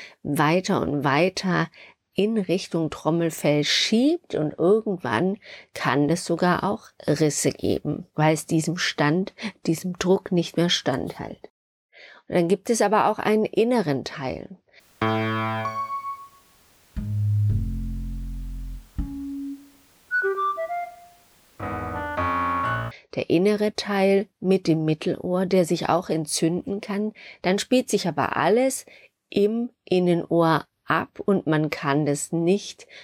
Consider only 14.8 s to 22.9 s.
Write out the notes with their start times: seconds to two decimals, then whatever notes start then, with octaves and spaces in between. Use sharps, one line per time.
15.01 A2
15.65 C#6
16.96 G#2
17.49 F1
18.98 C#4
20.12 F#6
20.23 G4
20.37 D6
20.57 E5
20.69 F5
21.60 G#1 E2
21.95 D4
22.17 F2 C#4
22.63 A#1 F#6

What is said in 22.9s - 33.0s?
der innere Teil mit dem Mittelohr, der sich auch entzünden kann. Dann spielt sich aber alles im Innenohr ab und man kann das nicht